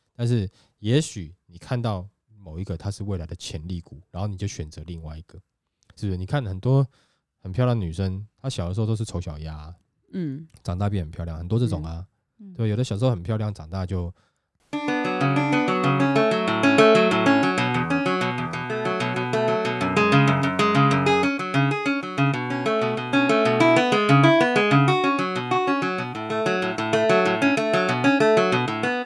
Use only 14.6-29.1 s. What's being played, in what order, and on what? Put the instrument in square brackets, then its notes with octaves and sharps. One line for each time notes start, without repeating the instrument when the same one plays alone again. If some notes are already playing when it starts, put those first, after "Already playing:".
[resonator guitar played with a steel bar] D4
B3
F#3
C#3
D4
B3
F#3
C#3
C#4
A3
F#3
A2
C#4
A3
F#3
A2
C#4
F#3
B2
E2
C#4
F#3
B2
E2
B2
A3
F#3
B2
B2
A3
F#3
B2
F#2
G#3
C#3
F#2
F#2
G#3
C#3
F#2
G#4
C#4
F#3
C#3
G#4
C#4
F#3
C#3
B2
C#4
A3
B2
B2
C#4
A3
B2
E4
B3
G#3
C#3
E4
B3
G#3
C#3
F#4
C#4
F#3
B2
F#4
C#4
F#3
B2
A2
A3
F#3
A2
A2
A3
F#3
A2
C#4
A3
F#3
B2
C#4
A3
F#3
B2
A2
B3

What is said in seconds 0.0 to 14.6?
但是也许你看到某一个它是未来的潜力股，然后你就选择另外一个，是不是？你看很多很漂亮的女生，她小的时候都是丑小鸭啊、嗯，长大变很漂亮，很多这种啊，嗯。对，有的小时候很漂亮，长大就